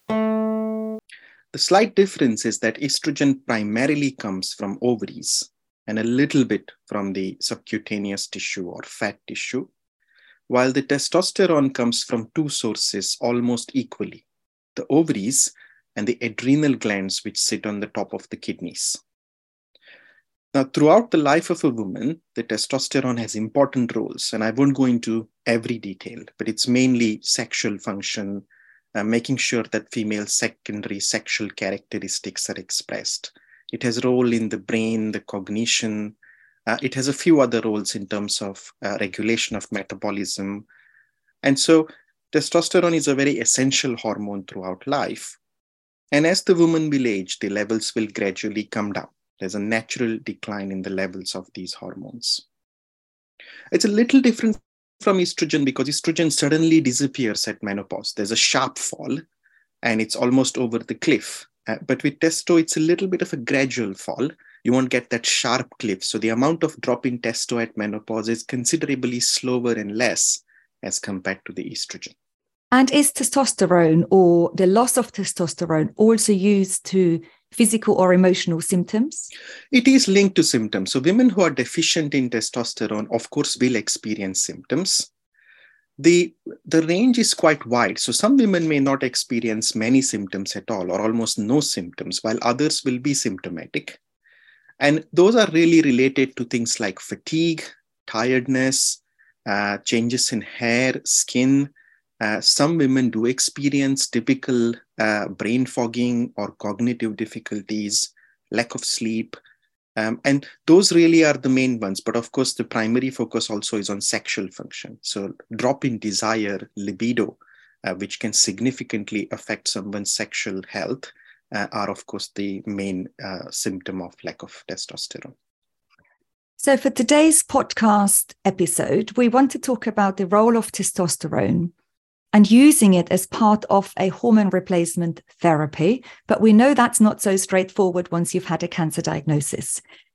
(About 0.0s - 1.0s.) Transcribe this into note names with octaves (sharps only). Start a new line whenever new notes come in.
A3